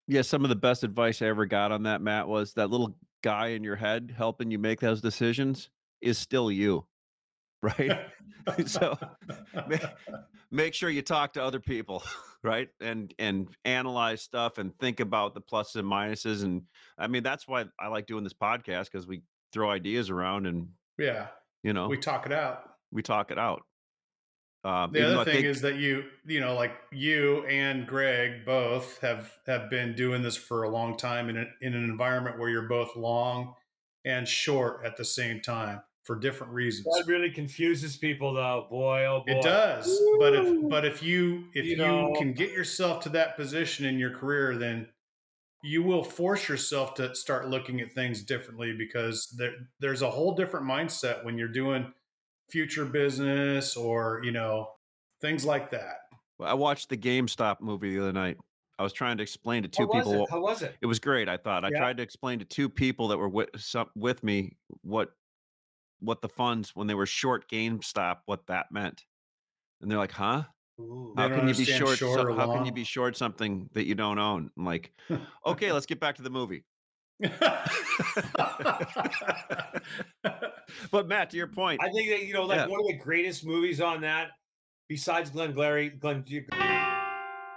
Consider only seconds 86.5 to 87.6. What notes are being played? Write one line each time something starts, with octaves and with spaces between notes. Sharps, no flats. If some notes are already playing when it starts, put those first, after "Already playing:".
F#4
G4
F4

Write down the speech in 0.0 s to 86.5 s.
Yeah, some of the best advice I ever got on that, Matt, was that little guy in your head helping you make those decisions is still you right? so make, make sure you talk to other people, right? And and analyze stuff and think about the pluses and minuses. And I mean, that's why I like doing this podcast because we throw ideas around and yeah, you know, we talk it out. We talk it out. Uh, the other thing think, is that you, you know, like you and Greg both have have been doing this for a long time in a, in an environment where you're both long and short at the same time for different reasons. That really confuses people, though. Boy, oh boy, it does. Woo! But if but if you if you, you know. can get yourself to that position in your career, then you will force yourself to start looking at things differently because there, there's a whole different mindset when you're doing future business or you know things like that. Well, I watched the GameStop movie the other night. I was trying to explain to two How people. it? How was it? It was great. I thought I tried to explain to two people that were with some, with me what what the funds when they were short GameStop what that meant, and they're like, "Huh? Ooh. How can you be short? short or how can you be short something that you don't own?" I'm like, "Okay, let's get back to the movie." But Matt, to your point, I think that you know, like Yeah. one of the greatest movies on that, besides Glengarry, Glenn